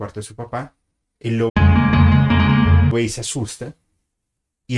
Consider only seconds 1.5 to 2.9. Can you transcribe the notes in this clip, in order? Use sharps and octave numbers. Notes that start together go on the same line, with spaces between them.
F2 C#3 G#3
A#3
F2 C#3 G#3
G#3
F2 C#3 A#3
G#3
A#3
F2 C#3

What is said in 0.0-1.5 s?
cuarto de su papá, él lo